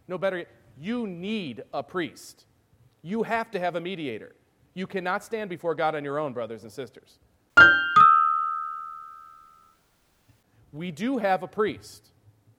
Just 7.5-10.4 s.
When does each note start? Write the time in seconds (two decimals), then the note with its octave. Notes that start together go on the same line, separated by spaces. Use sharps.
7.57 F6 G6
7.96 D#6 E6